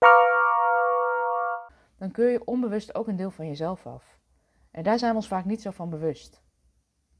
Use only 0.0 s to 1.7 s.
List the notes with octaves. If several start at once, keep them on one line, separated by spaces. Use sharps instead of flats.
B4 F5 A#5 C#6 D6 F6